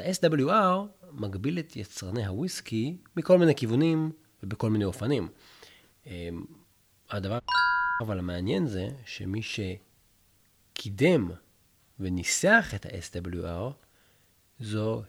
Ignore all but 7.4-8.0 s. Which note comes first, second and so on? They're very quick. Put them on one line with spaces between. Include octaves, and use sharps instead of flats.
B5 G6 F6 G#6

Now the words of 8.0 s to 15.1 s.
אבל המעניין זה שמי שקידם וניסח את ה-SWR זו